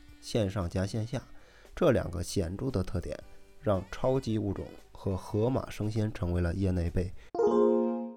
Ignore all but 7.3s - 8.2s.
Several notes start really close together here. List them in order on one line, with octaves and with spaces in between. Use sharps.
F4 A#4 G#4 A#3 C5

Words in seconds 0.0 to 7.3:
线上加线下，这两个显著的特点，让超级物种和盒马生鲜成为了业内被